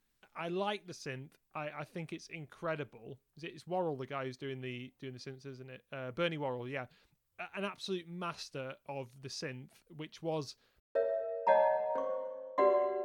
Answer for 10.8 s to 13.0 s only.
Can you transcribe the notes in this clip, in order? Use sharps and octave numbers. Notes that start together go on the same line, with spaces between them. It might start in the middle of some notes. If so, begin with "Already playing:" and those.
A#4 C#5 E5
C#5 D#5 F#5 A5 A#5
C5 C#6
F#4 G4 B4 D5 F#5 C6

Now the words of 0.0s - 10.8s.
I like the synth. I, I think it's incredible. It's Worrell, the guy who's doing the doing the synths, isn't it? Uh, Bernie Worrell, yeah, an absolute master of the synth, which was